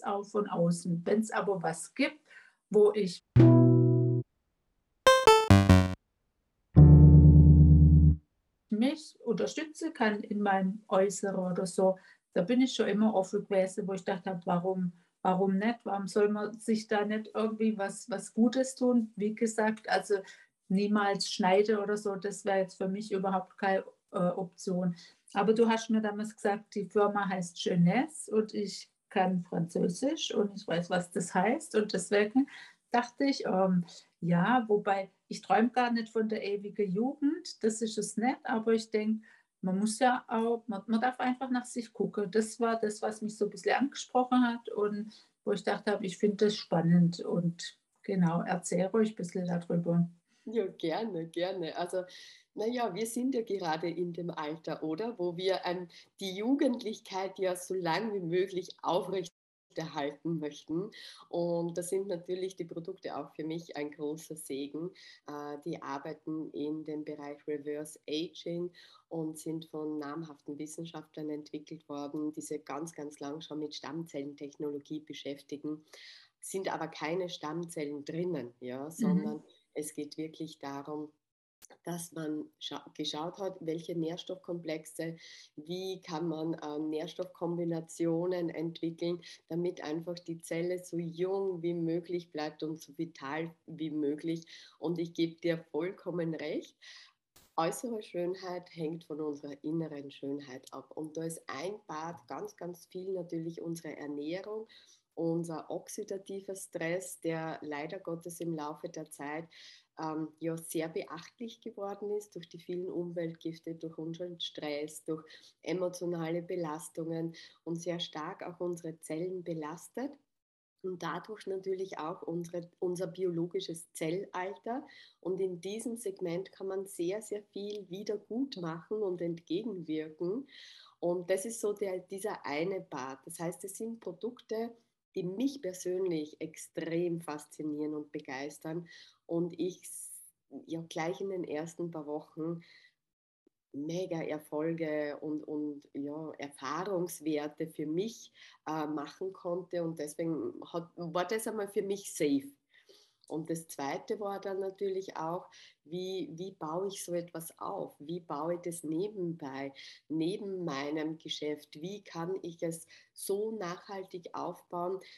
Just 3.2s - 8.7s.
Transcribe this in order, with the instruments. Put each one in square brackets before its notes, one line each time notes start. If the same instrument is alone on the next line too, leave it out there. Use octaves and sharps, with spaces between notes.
[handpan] B2 E4
[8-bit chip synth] C5
A4
G2
F#2
[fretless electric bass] D#2 D3 F3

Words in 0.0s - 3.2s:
auch von außen. Wenn es aber was gibt, wo ich